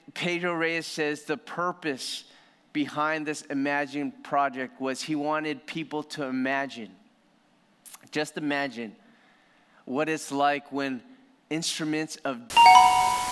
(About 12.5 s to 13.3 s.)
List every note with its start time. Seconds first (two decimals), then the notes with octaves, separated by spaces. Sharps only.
12.57 A#5
12.66 F#5
12.75 B5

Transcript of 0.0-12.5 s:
Pedro Reyes says the purpose behind this Imagine project was he wanted people to imagine, just imagine what it's like when instruments of